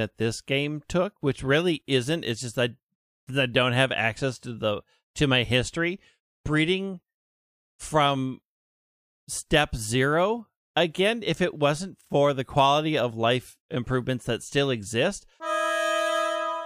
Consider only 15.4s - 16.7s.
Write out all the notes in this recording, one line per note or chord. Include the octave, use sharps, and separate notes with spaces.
E4 D#5